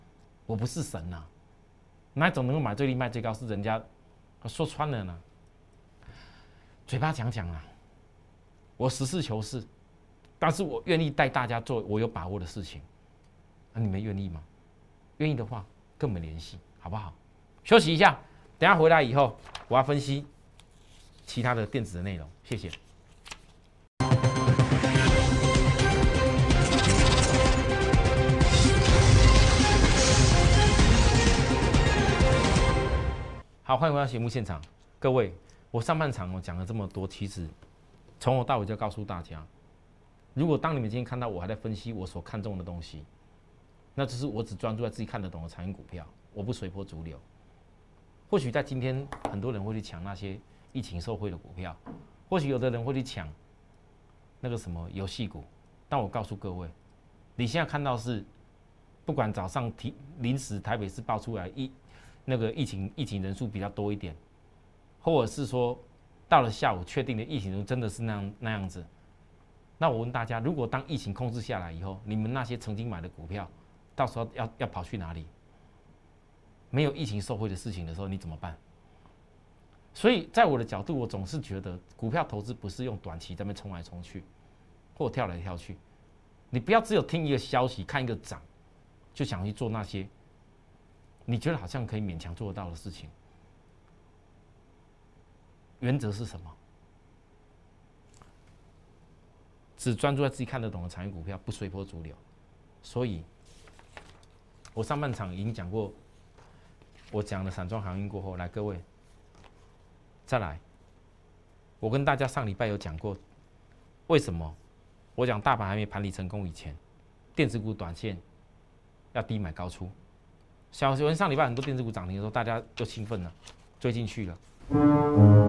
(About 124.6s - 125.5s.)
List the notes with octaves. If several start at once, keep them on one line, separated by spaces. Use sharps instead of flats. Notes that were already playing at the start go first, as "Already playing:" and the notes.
D3
G#2